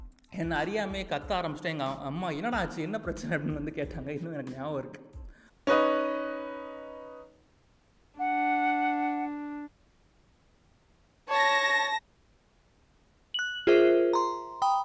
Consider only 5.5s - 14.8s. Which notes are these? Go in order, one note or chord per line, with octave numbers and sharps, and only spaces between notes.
C#4 D#4 B4 D#5
D4 F#5
C#5 A5 A#6
F#6 F#7
F4 G#4 A#4 C5 E5
A#5 C6
G5 B5 D#6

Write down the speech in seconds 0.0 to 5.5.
என்னை அறியாமே கத்த ஆரம்பிச்சிட்டேன். எங்கள் அம்மா என்னடா ஆச்சு? என்ன பிரச்சனை? அப்படின்னு வந்து கேட்டாங்க. இன்னும் எனக்கு ஞாபகம் இருக்குது